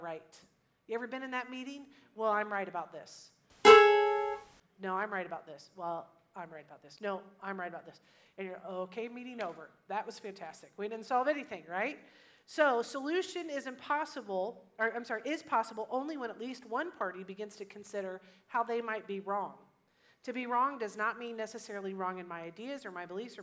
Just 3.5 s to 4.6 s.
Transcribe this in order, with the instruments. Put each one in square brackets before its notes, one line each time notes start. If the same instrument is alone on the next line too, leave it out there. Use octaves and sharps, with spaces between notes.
[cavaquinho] G#4 A4 C5 C#5